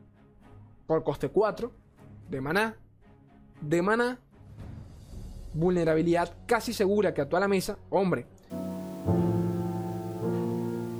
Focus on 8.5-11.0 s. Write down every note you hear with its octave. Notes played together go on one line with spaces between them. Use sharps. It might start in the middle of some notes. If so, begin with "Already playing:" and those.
Already playing: F#2 D3 F#3 B3 E4
A#1 A2 F3
A#2 F3 A#3